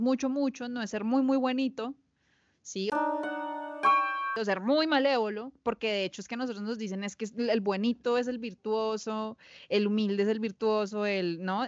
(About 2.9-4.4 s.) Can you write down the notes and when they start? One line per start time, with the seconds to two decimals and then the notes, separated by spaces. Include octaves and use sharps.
2.92 D4 D#4
3.23 F#5
3.83 G5 C#6 E6